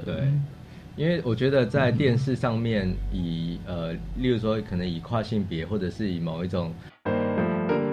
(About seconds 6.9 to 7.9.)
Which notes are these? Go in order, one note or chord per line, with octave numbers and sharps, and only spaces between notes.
G2 D#3 A#3 C5
G2 F3 A3
D3 G3 A#3 A#4